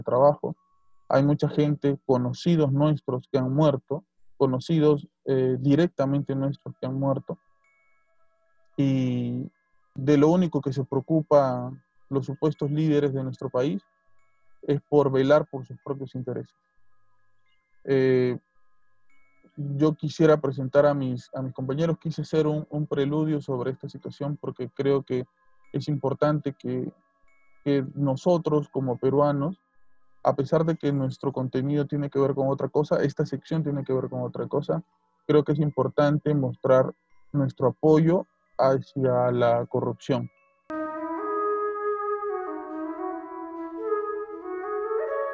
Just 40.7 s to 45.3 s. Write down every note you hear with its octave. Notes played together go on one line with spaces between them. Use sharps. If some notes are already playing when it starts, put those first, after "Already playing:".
Already playing: D#4
E4
G#4
G#4
F#4
D#4
D#4
E4
F#4
E4
E4
A4
G#4
E4
F#4
G#4
A4
D#5
C#5